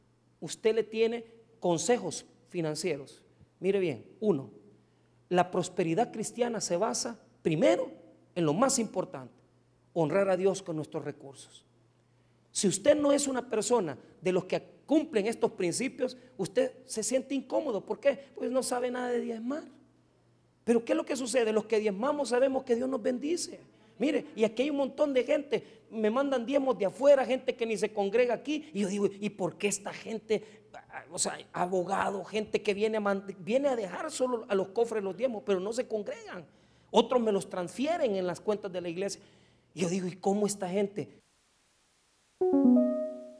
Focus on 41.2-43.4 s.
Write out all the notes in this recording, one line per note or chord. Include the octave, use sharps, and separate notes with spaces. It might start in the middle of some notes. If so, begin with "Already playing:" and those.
F#4
C#4
B3
D#5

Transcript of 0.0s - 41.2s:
usted le tiene consejos financieros. Mire bien, uno, la prosperidad cristiana se basa primero en lo más importante, honrar a Dios con nuestros recursos. Si usted no es una persona de los que cumplen estos principios, usted se siente incómodo. ¿Por qué? Pues no sabe nada de diezmar. Pero ¿qué es lo que sucede? Los que diezmamos sabemos que Dios nos bendice. Mire, y aquí hay un montón de gente, me mandan diezmos de afuera, gente que ni se congrega aquí, y yo digo, ¿y por qué esta gente, o sea, abogado, gente que viene a, viene a dejar solo a los cofres los diezmos, pero no se congregan? Otros me los transfieren en las cuentas de la iglesia. Y yo digo, ¿y cómo esta gente?